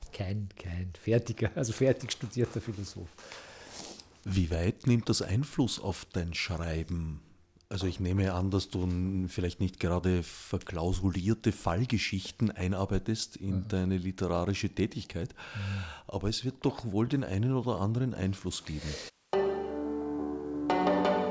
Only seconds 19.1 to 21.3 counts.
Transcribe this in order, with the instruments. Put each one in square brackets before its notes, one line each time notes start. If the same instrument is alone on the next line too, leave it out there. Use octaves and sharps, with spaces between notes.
[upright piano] D2 [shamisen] G3
[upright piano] A3
D4
A3
D3
D2
D3
D3
[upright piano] F#2 [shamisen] F#3
[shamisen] D3 [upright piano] B3
[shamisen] D3 [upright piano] G3